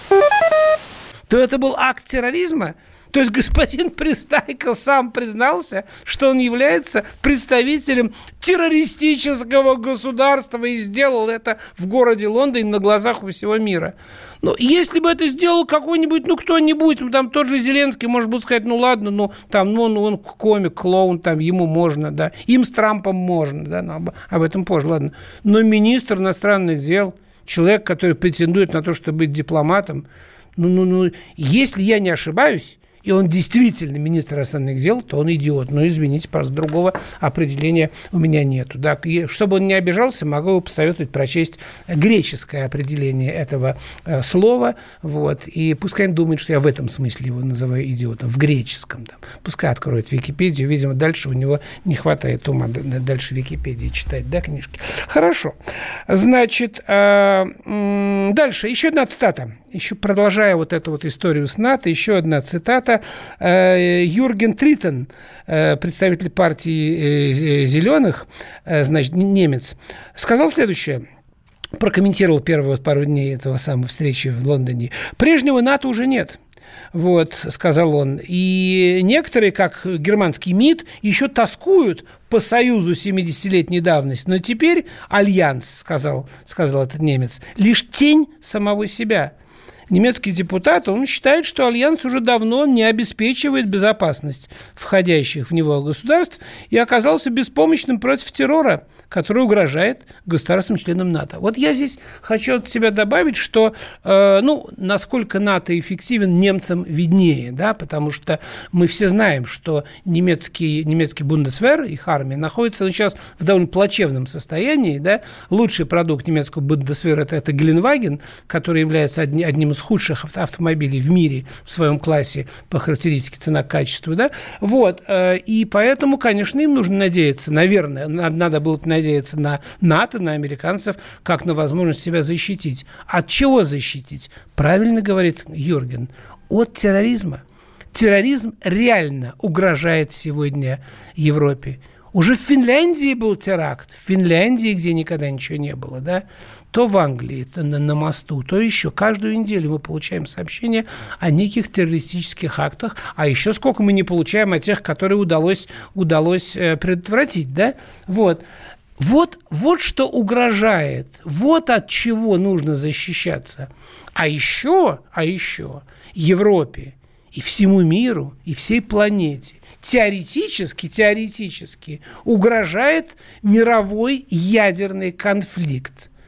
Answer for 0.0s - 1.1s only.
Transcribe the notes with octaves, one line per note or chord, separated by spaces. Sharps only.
G4
D5
G#5
E5
D#5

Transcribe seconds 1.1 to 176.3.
то это был акт терроризма– то есть господин Пристайко сам признался, что он является представителем террористического государства и сделал это в городе Лондоне на глазах у всего мира. Но если бы это сделал какой-нибудь, ну, кто-нибудь, там тот же Зеленский, может быть, сказать, ну, ладно, ну, там, ну, он, он комик, клоун, там, ему можно, да, им с Трампом можно, да, но об, об этом позже, ладно. Но министр иностранных дел, человек, который претендует на то, чтобы быть дипломатом, ну, ну, ну, если я не ошибаюсь, и он действительно министр иностранных дел, то он идиот. Но, извините, просто другого определения у меня нету. Да? Чтобы он не обижался, могу посоветовать прочесть греческое определение этого э, слова. Вот, и пускай он думает, что я в этом смысле его называю идиотом, в греческом. Там. Пускай откроет Википедию. Видимо, дальше у него не хватает ума дальше Википедии читать, да, книжки. Хорошо. Значит, э, дальше еще одна цитата еще продолжая вот эту вот историю с НАТО, еще одна цитата. Э, Юрген Тритон, э, представитель партии э, «Зеленых», значит, немец, сказал следующее прокомментировал первые вот пару дней этого самой встречи в Лондоне. Прежнего НАТО уже нет. Вот, сказал он. И некоторые, как германский МИД, еще тоскуют по союзу 70-летней давности. Но теперь альянс, сказал, сказал этот немец, лишь тень самого себя– немецкий депутат, он считает, что Альянс уже давно не обеспечивает безопасность входящих в него государств и оказался беспомощным против террора, который угрожает государствам-членам НАТО. Вот я здесь хочу от себя добавить, что, э, ну, насколько НАТО эффективен, немцам виднее, да, потому что мы все знаем, что немецкий, немецкий Бундесвер, их армия, находится ну, сейчас в довольно плачевном состоянии, да, лучший продукт немецкого Бундесвера это, это Геленваген, который является одни, одним из худших автомобилей в мире в своем классе по характеристике цена-качество, да, вот, э, и поэтому, конечно, им нужно надеяться, наверное, надо было бы надеяться на НАТО, на американцев, как на возможность себя защитить. От чего защитить? Правильно говорит Юрген, от терроризма. Терроризм реально угрожает сегодня Европе. Уже в Финляндии был теракт, в Финляндии, где никогда ничего не было, да, то в Англии то на, на мосту, то еще. Каждую неделю мы получаем сообщения о неких террористических актах, а еще сколько мы не получаем о тех, которые удалось, удалось э, предотвратить, да? Вот. Вот, вот что угрожает, вот от чего нужно защищаться. А еще, а еще Европе и всему миру, и всей планете теоретически, теоретически угрожает мировой ядерный конфликт